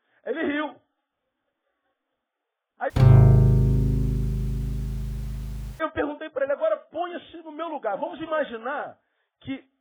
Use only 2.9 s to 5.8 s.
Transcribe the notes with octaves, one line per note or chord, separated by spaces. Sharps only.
G#1 C3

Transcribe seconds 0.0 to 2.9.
Ele riu. Aí